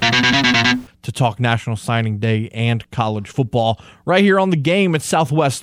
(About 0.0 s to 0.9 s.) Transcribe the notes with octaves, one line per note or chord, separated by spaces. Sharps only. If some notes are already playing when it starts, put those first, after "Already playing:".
A#2
B2
B2
C#3
B2
A#2
B2